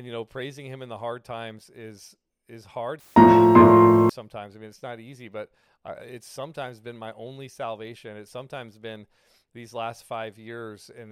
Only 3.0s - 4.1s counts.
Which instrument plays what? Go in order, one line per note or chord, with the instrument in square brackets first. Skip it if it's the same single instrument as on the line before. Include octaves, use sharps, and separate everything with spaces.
[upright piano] A2 F3 A#5
A2 F3 C6